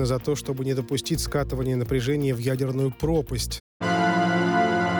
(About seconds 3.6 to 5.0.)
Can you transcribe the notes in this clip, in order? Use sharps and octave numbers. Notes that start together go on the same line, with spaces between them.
F#2 A2 F3 F5 B5 F#6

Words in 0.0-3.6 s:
за то, чтобы не допустить скатывания напряжения в ядерную пропасть,